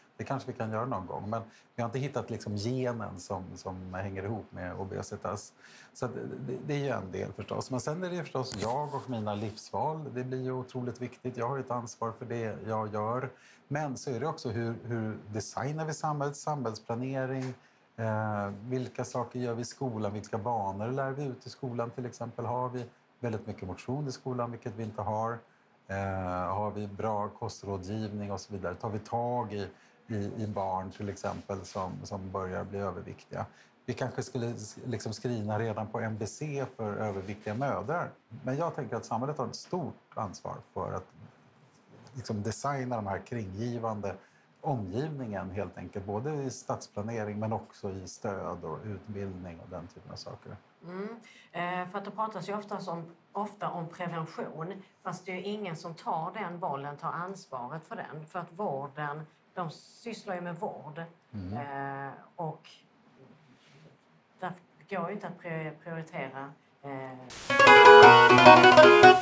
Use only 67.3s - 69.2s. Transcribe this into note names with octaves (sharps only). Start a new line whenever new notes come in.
C#4
C#5
G#4 B4
A#3
G#4 B4
B2 F#4 A#4
B2 F#4
F4
D#4 F#4
B3 F4
F#4
F4
D#4
G#3 F4
F#4